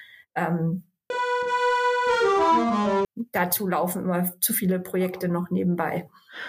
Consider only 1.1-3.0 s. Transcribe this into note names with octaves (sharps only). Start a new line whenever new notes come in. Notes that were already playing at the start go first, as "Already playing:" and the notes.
Already playing: B4
B4
A#4
G4
E4
A#3
G#3
G3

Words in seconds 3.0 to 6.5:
dazu laufen immer zu viele Projekte noch nebenbei.